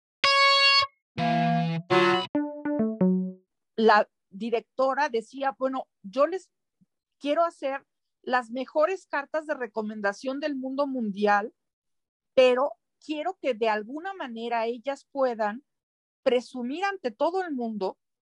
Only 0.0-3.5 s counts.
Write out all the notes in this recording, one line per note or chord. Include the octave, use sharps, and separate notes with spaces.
C#5
E3 A#3
D3 F#3 F4
B1 B5
D4
D4
A3
F#3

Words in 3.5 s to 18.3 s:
la directora decía, bueno, yo les quiero hacer las mejores cartas de recomendación del mundo mundial, pero quiero que de alguna manera ellas puedan presumir ante todo el mundo